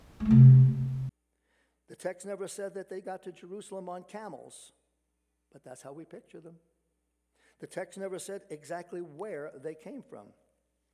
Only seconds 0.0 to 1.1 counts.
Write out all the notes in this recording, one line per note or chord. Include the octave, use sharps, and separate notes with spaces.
G#3
A3
C3